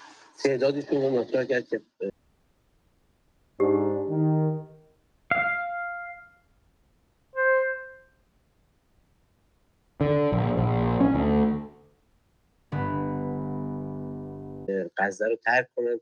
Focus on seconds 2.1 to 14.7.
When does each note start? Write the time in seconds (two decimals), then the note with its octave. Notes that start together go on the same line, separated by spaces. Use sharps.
3.60 G#2 D4 G4
4.10 D#3
5.31 F5
7.36 C5
10.01 D3
10.32 A#1
10.57 A#1
11.00 C#4
11.15 D2
12.72 G1 B3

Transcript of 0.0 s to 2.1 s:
تعدادشون رو مطرح کرد که